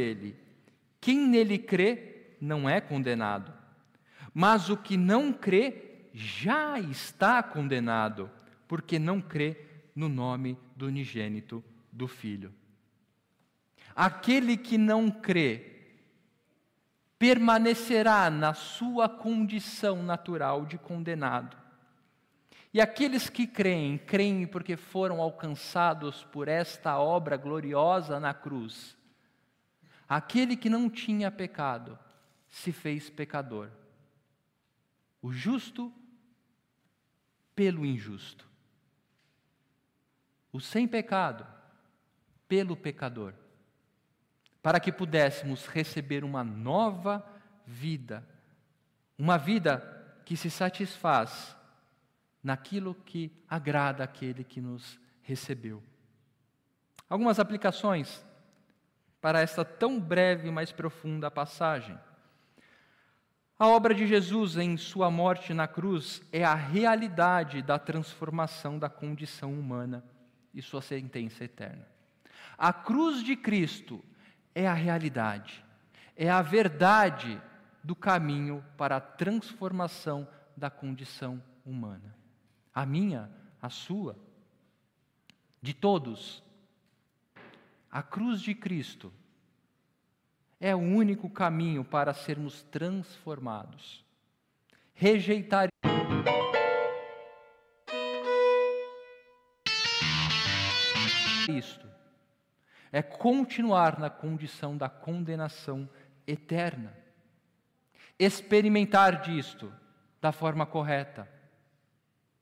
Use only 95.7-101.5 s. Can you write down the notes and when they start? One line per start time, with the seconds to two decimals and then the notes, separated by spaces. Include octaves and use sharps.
95.84 A2 D3 E3 A#3 D#4 G#4
96.09 G#2 C3 D#3
96.26 B4 D5 F#5 A#5 B5
96.41 C6
96.54 A#4 B4 C#5 D5 F5 A5
97.87 B3 D#5
98.23 B4
99.67 A4
99.85 A#4
100.01 D#2
100.31 A3
100.45 G2
100.70 B4
100.96 A2
101.08 F4
101.27 A3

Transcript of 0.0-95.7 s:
ele. Quem nele crê não é condenado, mas o que não crê já está condenado, porque não crê no nome do unigênito do Filho. Aquele que não crê permanecerá na sua condição natural de condenado. E aqueles que creem, creem porque foram alcançados por esta obra gloriosa na cruz. Aquele que não tinha pecado se fez pecador. O justo pelo injusto o sem pecado, pelo pecador, para que pudéssemos receber uma nova vida, uma vida que se satisfaz naquilo que agrada aquele que nos recebeu. Algumas aplicações para esta tão breve, mas profunda passagem. A obra de Jesus em sua morte na cruz é a realidade da transformação da condição humana e sua sentença eterna. A cruz de Cristo é a realidade, é a verdade do caminho para a transformação da condição humana. A minha, a sua, de todos. A cruz de Cristo é o único caminho para sermos transformados. Rejeitar